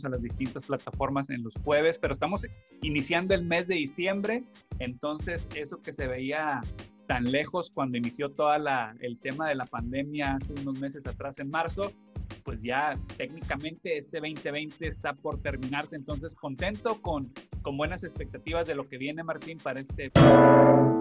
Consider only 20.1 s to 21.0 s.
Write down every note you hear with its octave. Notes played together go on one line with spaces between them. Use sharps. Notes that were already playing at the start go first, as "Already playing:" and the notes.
C3 G#3 A3 B3 E4 C#5 D5 F5